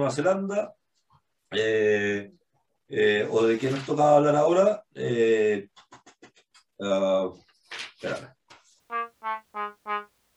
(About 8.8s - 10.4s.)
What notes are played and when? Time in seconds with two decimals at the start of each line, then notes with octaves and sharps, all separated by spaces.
8.91 A#3
9.24 A3
9.55 G#3
9.87 G#3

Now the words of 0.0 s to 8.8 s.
Nueva Zelanda. Eh, eh, o de qué nos tocaba hablar ahora. Eh, espérame.